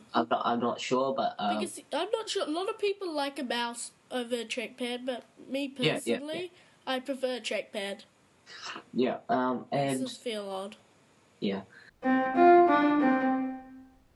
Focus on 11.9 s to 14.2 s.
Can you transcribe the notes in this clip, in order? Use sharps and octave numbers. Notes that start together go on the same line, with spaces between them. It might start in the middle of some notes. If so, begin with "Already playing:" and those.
C4
F4
D4
C4